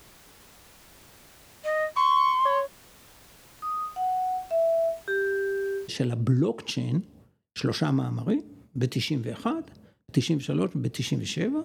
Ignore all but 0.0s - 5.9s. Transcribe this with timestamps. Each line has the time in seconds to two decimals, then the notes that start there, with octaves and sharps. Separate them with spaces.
1.64 D#5
1.96 C6 C#6
2.45 C#5
3.62 D#6
3.96 F#5
4.51 E5
5.08 G4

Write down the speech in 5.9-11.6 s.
של הבלוקצ'יין, שלושה מאמרים, ב-91. 93 ב-97,